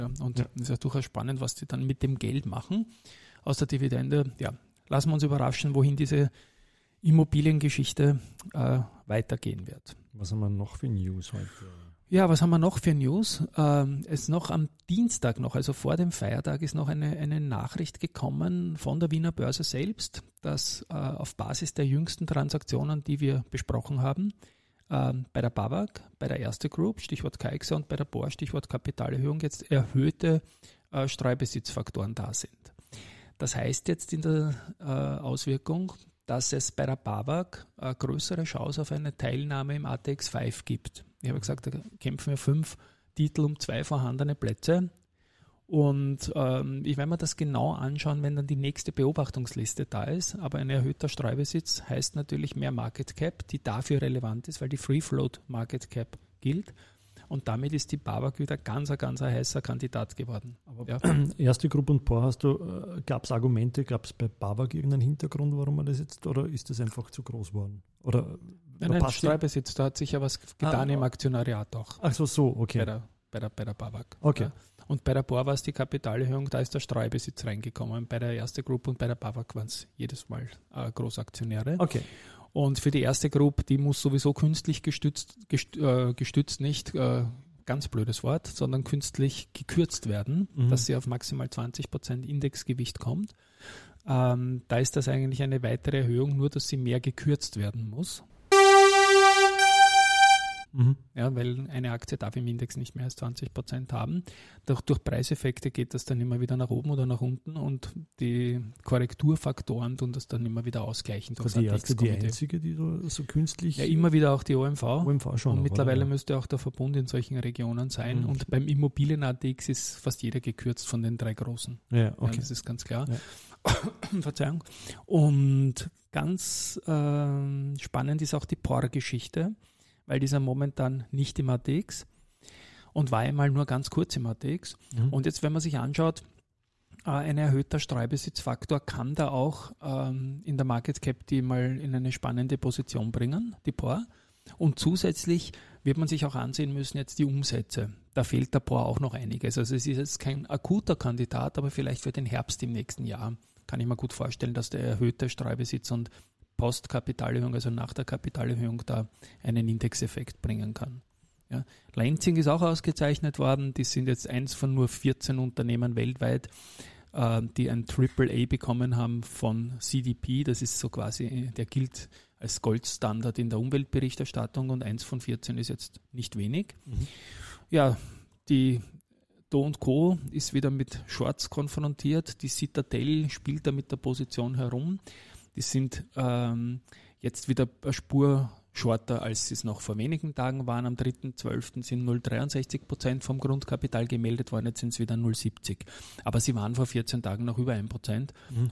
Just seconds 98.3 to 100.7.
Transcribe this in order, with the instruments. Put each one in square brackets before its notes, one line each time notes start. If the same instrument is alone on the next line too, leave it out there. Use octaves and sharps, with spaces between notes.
[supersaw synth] G4
G5